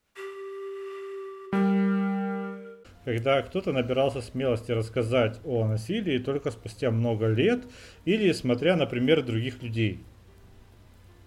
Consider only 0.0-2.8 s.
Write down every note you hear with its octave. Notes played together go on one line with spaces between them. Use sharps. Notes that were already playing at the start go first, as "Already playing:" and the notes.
G4
G3 A#4